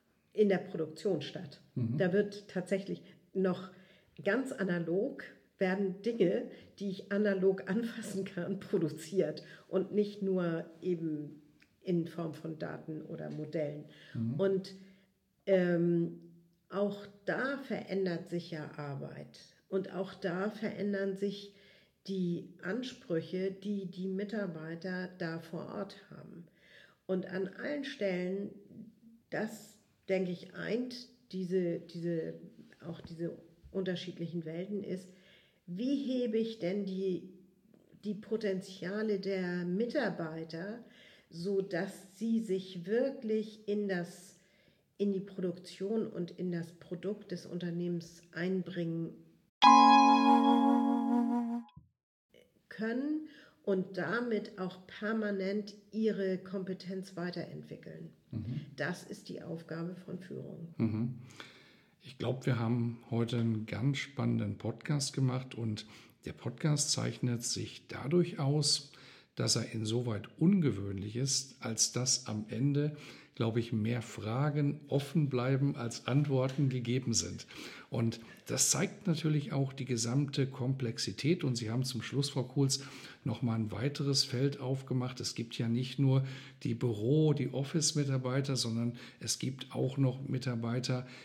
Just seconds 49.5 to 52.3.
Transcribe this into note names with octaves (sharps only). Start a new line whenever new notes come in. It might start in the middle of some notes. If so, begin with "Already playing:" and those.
A#3 C#4 G#5 B5 C6